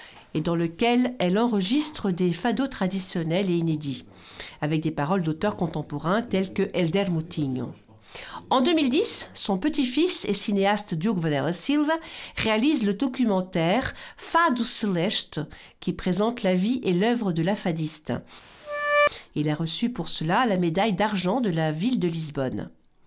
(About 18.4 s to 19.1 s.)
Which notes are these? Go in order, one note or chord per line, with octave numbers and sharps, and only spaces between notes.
D5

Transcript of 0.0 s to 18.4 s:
et dans lequel elle enregistre des fados traditionnels et inédits, avec des paroles d'auteurs contemporains tels que Elder Moutinho. En 2010, son petit-fils et cinéaste Diogo Vanella Silva réalise le documentaire Fado Celeste qui présente la vie et l'œuvre de la fadiste.